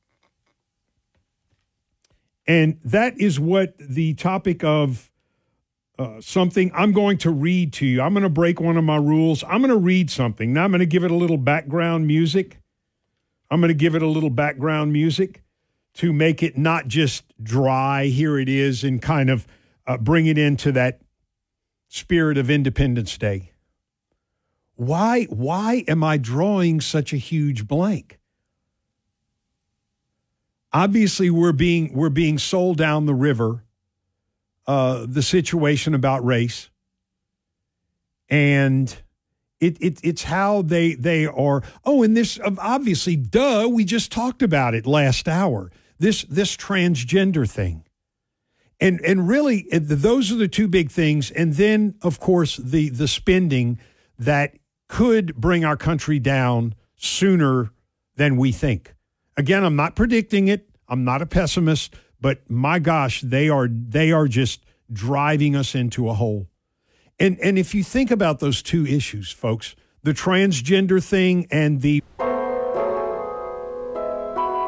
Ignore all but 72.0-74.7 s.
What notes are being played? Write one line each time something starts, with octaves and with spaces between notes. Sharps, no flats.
A3 B3 C5 A#5
F#3 A3 G#4
G#4
G#3 E5
F#4 B5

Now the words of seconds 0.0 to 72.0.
And that is what the topic of uh, something I'm going to read to you. I'm going to break one of my rules. I'm going to read something. Now I'm going to give it a little background music. I'm going to give it a little background music to make it not just dry, here it is, and kind of uh, bring it into that spirit of Independence Day. Why, why am I drawing such a huge blank? Obviously, we're being, we're being sold down the river uh, the situation about race. And it, it, it's how they, they are. Oh, and this, obviously, duh, we just talked about it last hour this this transgender thing. And and really those are the two big things and then of course the the spending that could bring our country down sooner than we think. Again, I'm not predicting it. I'm not a pessimist, but my gosh, they are they are just driving us into a hole. And and if you think about those two issues, folks, the transgender thing and the